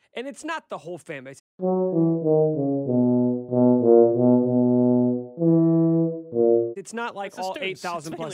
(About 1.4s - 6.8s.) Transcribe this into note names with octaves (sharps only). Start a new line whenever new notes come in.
F#3
E3
D#3
C#3
B2
B2
A#2
B2
B2
E3
A#2